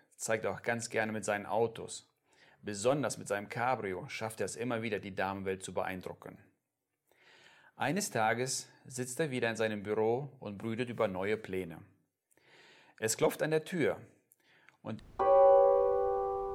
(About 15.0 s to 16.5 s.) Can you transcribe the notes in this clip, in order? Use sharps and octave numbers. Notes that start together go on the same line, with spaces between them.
G4 B4 C#5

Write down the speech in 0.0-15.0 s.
zeigt er auch ganz gerne mit seinen Autos. Besonders mit seinem Cabrio schafft er es immer wieder, die Damenwelt zu beeindrucken. Eines Tages sitzt er wieder in seinem Büro und brütet über neue Pläne. Es klopft an der Tür und